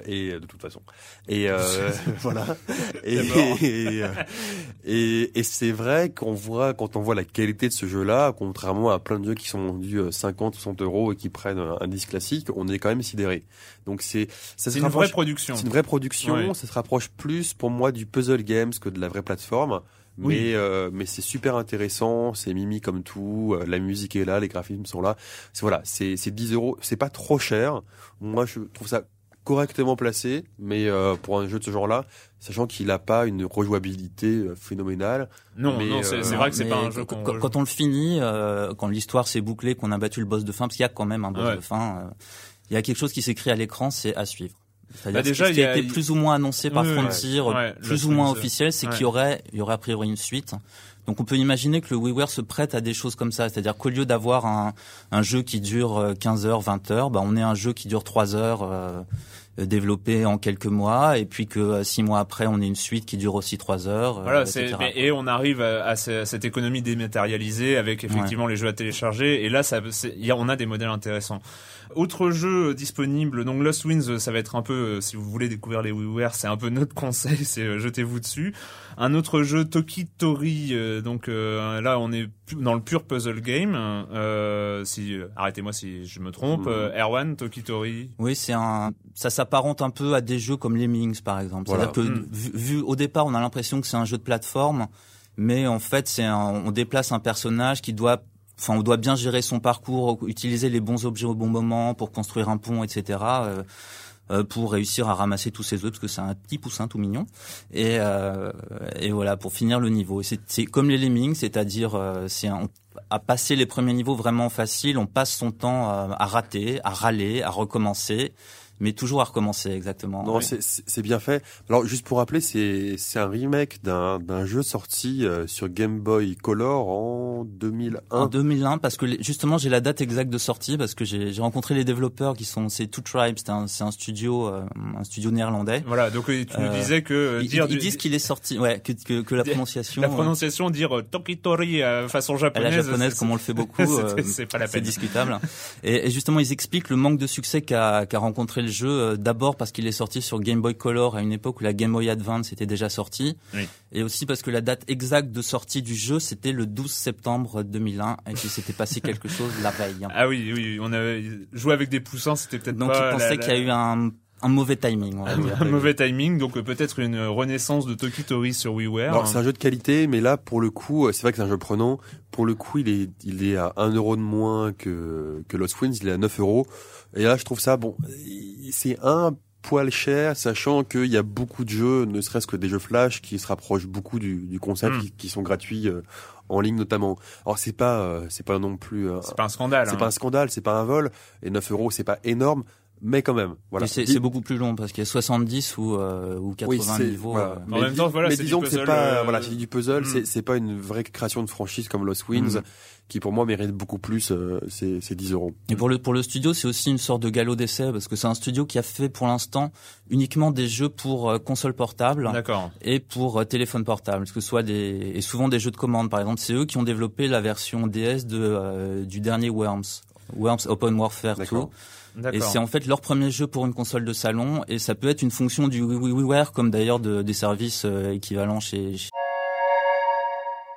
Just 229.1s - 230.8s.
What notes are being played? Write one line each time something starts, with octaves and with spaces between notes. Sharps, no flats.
C#5 F5 F#5 A#5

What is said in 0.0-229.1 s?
et de toute façon. Et euh, voilà. et euh, et, et c'est vrai qu'on voit quand on voit la qualité de ce jeu là contrairement à plein de jeux qui sont vendus euh, 50 60 euros et qui prennent un, un disque classique on est quand même sidéré. Donc c'est ça se une rapproche- vraie production. c'est une vraie production, Ouais. ça se rapproche plus pour moi du puzzle games que de la vraie plateforme. Mais Oui. euh, mais c'est super intéressant, c'est mimi comme tout, euh, la musique est là, les graphismes sont là. C'est voilà, c'est c'est 10 euros, c'est pas trop cher. Moi je trouve ça correctement placé, mais euh, pour un jeu de ce genre-là, sachant qu'il a pas une rejouabilité euh, phénoménale. Non, Mais, non, c'est euh, vrai que c'est pas un jeu quand, qu'on quand- quand on le finit, euh, quand l'histoire s'est bouclée, qu'on a battu le boss de fin, parce qu'il y a quand même un boss Ouais. de fin, euh, il y a quelque chose qui s'écrit à l'écran, c'est à suivre. C'est-à-dire Bah, ce déjà, qui- ce qui a a- été plus ou moins annoncé par Oui, Frontier, ouais. euh, Ouais, plus ou moins officiel, c'est Ouais. qu'il y aurait, il y aurait a priori une suite. Donc on peut imaginer que le WiiWare se prête à des choses comme ça, c'est-à-dire qu'au lieu d'avoir un, un jeu qui dure euh, 15 heures, 20 heures, bah on est un jeu qui dure 3 heures euh, euh, développé en quelques mois, et puis que euh, six mois après on ait une suite qui dure aussi 3 heures. euh, Voilà, etc. et on arrive à, à ce- à cette économie dématérialisée avec effectivement les jeux à télécharger. Et là, ça, y a- on a des modèles intéressants. Autre jeu euh, disponible, donc Lost Winds, euh, ça va être un peu, euh, si vous voulez découvrir les WiiWare, c'est un peu notre conseil, c'est euh, jetez-vous dessus. Un autre jeu, Tokitori, euh, donc euh, là on est dans le pur puzzle game. Euh, si euh, arrêtez-moi si je me trompe. Euh, Erwan, Tokitori. Oui, c'est un, ça s'apparente un peu à des jeux comme Lemmings, par exemple. Voilà. C'est-à-dire que Mm. vu, vu au départ, on a l'impression que c'est un jeu de plateforme, mais en fait, c'est un, on déplace un personnage qui doit, enfin, on doit bien gérer son parcours, utiliser les bons objets au bon moment pour construire un pont, etc. euh, euh, pour réussir à ramasser tous ces œufs parce que c'est un petit poussin tout mignon et euh, et voilà pour finir le niveau c'est c'est comme les lemmings c'est-à-dire euh, c'est un à passer les premiers niveaux vraiment faciles, on passe son temps à, à rater, à râler, à recommencer mais toujours à recommencer exactement. Non, c'est bien fait. Alors juste pour rappeler, c'est c'est un remake d'un d'un jeu sorti euh, sur Game Boy Color en 2001. En 2001 parce que justement j'ai la date exacte de sortie parce que j'ai rencontré les développeurs qui sont c'est Two Tribes, c'est un c'est un studio euh, un studio néerlandais. Voilà, donc tu nous euh, disais que ils, dire ils disent qu'il est sorti ouais que, que, que la prononciation la prononciation dire Tokitori façon japonaise. la japonaise comme on le fait beaucoup c'est pas la peine. C'est discutable. et, et, justement ils expliquent le manque de succès qu'a qu'a rencontré le jeu euh, d'abord parce qu'il est sorti sur Game Boy Color à une époque où la Game Boy Advance était déjà sortie et aussi parce que la date exacte de sortie du jeu c'était le 12 septembre 2001 et qu'il s'était passé quelque chose la veille. Ah oui oui, on avait joué avec des poussins, c'était peut-être Donc il pensait qu'il y a eu un un mauvais timing. On va dire. un mauvais timing, donc euh, peut-être une renaissance de Tokitori sur WiiWare. Alors c'est un jeu de qualité, mais là pour le coup, c'est vrai que c'est un jeu prenant. Pour le coup, il est il est à 1 euro de moins que que Lost Winds, il est à 9 euros. Et là, je trouve ça bon, c'est un poil cher, sachant qu'il y a beaucoup de jeux, ne serait-ce que des jeux Flash, qui se rapprochent beaucoup du, du concept, hmm. qui, sont gratuits euh, en ligne notamment. Alors c'est pas, euh, c'est pas non plus. c'est pas un scandale. C'est hein. pas un scandale, c'est pas un vol. Et 9 euros, c'est pas énorme, mais quand même. Voilà. C'est beaucoup plus long parce qu'il y a 70 ou euh, ou 80 niveaux. Euh. En même temps, voilà, mais disons que c'est pas, euh, voilà, c'est du puzzle, c'est hmm. c'est pas une vraie création de franchise comme Lost Winds. Hmm. qui pour moi mérite beaucoup plus euh, ces, 10 euros. Et pour le pour le studio, c'est aussi une sorte de galop d'essai parce que c'est un studio qui a fait pour l'instant uniquement des jeux pour console portable et pour téléphone portable, que ce soit des et souvent des jeux de commande. Par exemple, c'est eux qui ont développé la version DS de du dernier Worms, Worms Open Warfare 2 et c'est en fait leur premier jeu pour une console de salon et ça peut être une fonction du WiiWare comme d'ailleurs de, des services euh, équivalents chez